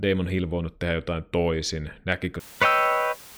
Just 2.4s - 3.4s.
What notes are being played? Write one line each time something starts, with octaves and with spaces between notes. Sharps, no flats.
B4 C#5 D#5 G5 E6